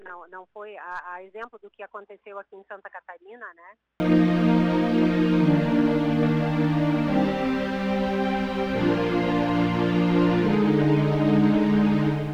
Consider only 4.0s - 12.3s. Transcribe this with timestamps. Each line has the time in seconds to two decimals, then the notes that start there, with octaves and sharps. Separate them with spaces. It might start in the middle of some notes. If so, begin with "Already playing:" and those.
Already playing: F3 A#3 D#4
5.38 D#3 A#3 D4
7.05 G3 C4 G4
8.72 A#2 F3 A#3 D4 F4
10.39 D3 G#3 D#4